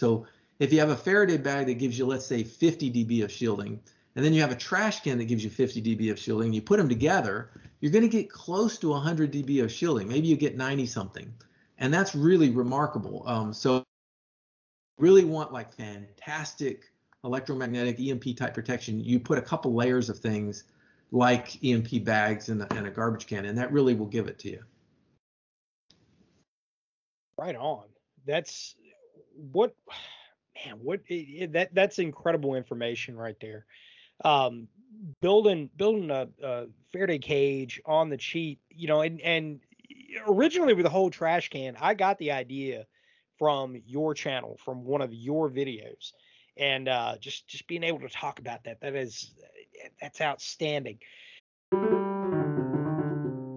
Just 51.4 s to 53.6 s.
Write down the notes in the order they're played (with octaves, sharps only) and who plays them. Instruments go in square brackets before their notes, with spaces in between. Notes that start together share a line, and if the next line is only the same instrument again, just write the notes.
[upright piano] G3
A3
G3
F#3
D#3
D3
C3
D3
D#3
D3
D3
C3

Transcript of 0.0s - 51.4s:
So if you have a Faraday bag that gives you, let's say, 50 dB of shielding, and then you have a trash can that gives you 50 dB of shielding, and you put them together, you're going to get close to 100 dB of shielding. Maybe you get 90 something, and that's really remarkable. Um, so really want like fantastic electromagnetic EMP type protection, you put a couple layers of things like EMP bags and a, garbage can, and that really will give it to you. Right on. That's what, man. What that that's incredible information right there. Um, building building a, a Faraday cage on the cheap, you know, and and originally with the whole trash can, I got the idea from your channel, from one of your videos, and uh, just just being able to talk about that, that is that's outstanding.